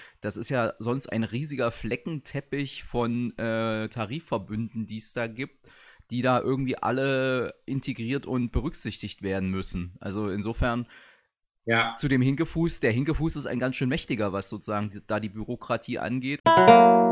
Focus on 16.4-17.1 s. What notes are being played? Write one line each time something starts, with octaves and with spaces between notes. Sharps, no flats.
E4
F#3
A#3